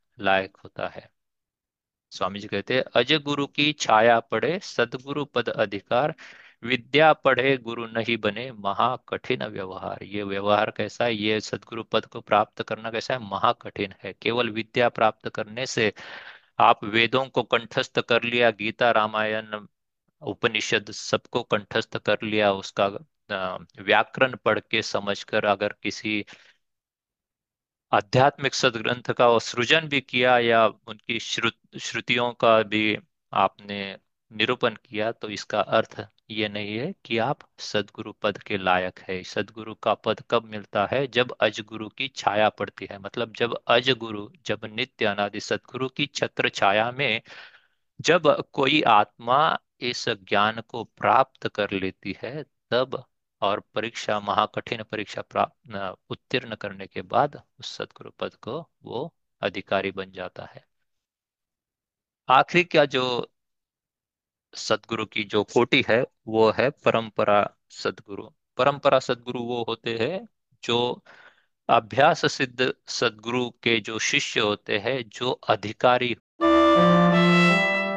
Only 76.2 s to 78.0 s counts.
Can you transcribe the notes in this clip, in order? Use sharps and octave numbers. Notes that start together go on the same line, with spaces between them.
E4 D5
F3
F3 E5
G3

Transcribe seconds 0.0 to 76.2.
लायक होता है। स्वामी जी कहते हैं, अज गुरु की छाया पड़े, सदगुरु पद अधिकार, विद्या पढ़े, गुरु नहीं बने, महा कठिन व्यवहार। ये व्यवहार कैसा है? ये सदगुरु पद को प्राप्त करना कैसा है? महा कठिन है। केवल विद्या प्राप्त करने से आप वेदों को कंठस्थ कर लिया, गीता, रामायण, उपनिषद सबको कंठस्थ कर लिया, उसका व्याकरण पढ़ के समझकर अगर किसी आध्यात्मिक सदग्रंथ का सृजन भी किया या उनकी श्रुत, श्रुतियों का भी आपने निरूपण किया तो इसका अर्थ ये नहीं है कि आप सदगुरु पद के लायक है। सदगुरु का पद कब मिलता है? जब अजगुरु की छाया पड़ती है। मतलब जब अजगुरु, जब नित्य अनादि सदगुरु की छत्र छाया में जब कोई आत्मा इस ज्ञान को प्राप्त कर लेती है, तब और परीक्षा, महाकठिन परीक्षा प्राप्त उत्तीर्ण करने के बाद उस सदगुरु पद को वो अधिकारी बन जाता है। आखिरी क्या जो सदगुरु की जो कोटि है, वो है परंपरा सदगुरु। परंपरा सदगुरु वो होते हैं जो अभ्यास सिद्ध सदगुरु के जो शिष्य होते हैं, जो अधिकारी